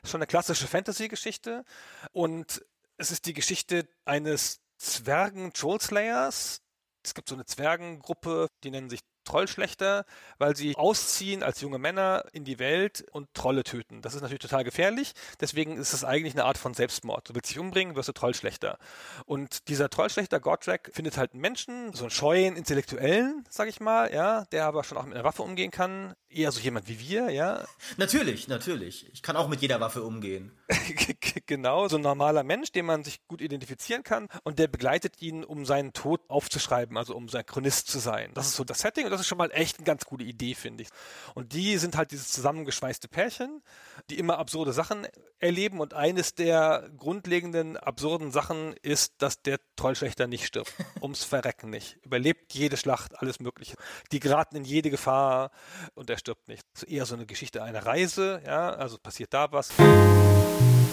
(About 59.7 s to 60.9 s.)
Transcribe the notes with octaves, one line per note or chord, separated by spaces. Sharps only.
D3 F3 G#3 D#4
G2
B2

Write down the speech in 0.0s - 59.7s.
ist schon eine klassische Fantasy Geschichte und es ist die Geschichte eines Zwergen Troll Slayers. Es gibt so eine Zwergengruppe, die nennen sich Trollschlechter, weil sie ausziehen als junge Männer in die Welt und Trolle töten. Das ist natürlich total gefährlich. Deswegen ist es eigentlich eine Art von Selbstmord. Du willst dich umbringen, wirst du Trollschlechter. Und dieser Trollschlechter, Godrak, findet halt einen Menschen, so einen scheuen Intellektuellen, sag ich mal, ja, der aber schon auch mit einer Waffe umgehen kann. Eher so jemand wie wir, ja. Natürlich, natürlich. Ich kann auch mit jeder Waffe umgehen. genau, so ein normaler Mensch, den man sich gut identifizieren kann und der begleitet ihn, um seinen Tod aufzuschreiben, also um sein Chronist zu sein. Das ist so das Setting Das ist schon mal echt eine ganz coole Idee, finde ich. Und die sind halt dieses zusammengeschweißte Pärchen, die immer absurde Sachen erleben. Und eines der grundlegenden absurden Sachen ist, dass der Trollschlechter nicht stirbt. Ums Verrecken nicht. Überlebt jede Schlacht, alles Mögliche. Die geraten in jede Gefahr und er stirbt nicht. Das ist eher so eine Geschichte einer Reise, ja. Also passiert da was,